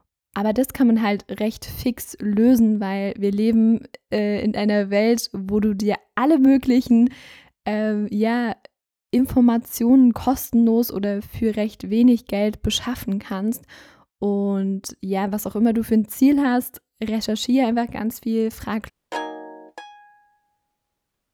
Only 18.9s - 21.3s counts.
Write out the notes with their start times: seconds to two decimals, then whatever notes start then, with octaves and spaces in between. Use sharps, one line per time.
19.12 F#3 A#3 D#4 G#5
19.78 G#5